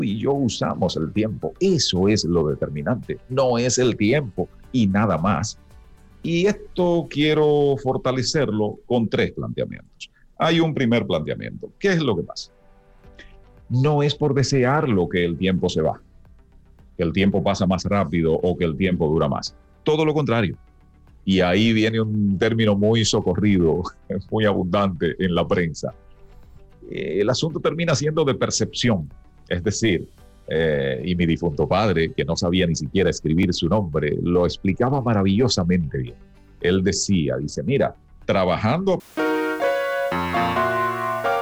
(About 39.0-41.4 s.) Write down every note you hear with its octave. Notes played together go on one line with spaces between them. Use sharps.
D#4 F#4 A#4
B4 C#5 F5
F2
F2 A#2 F5 C#6
A#2 F#4 E5 C6 F#6
A#4 C#5 F5 G5 D6 F6